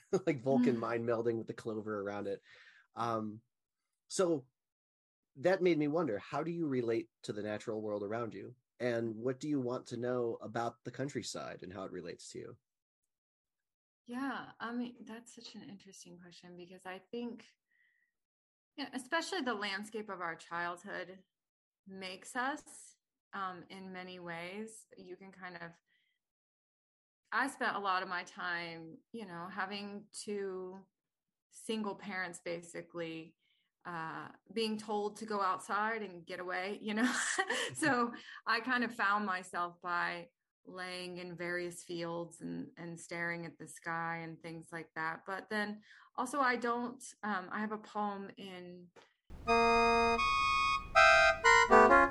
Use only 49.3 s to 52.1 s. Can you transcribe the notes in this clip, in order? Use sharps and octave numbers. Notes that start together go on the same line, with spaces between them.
A#3 D#6
C#6 D#6
E5 F5 G5 D#6 E6
A#4 B5 C6 F#6
A3 B3 G4
C#4 F4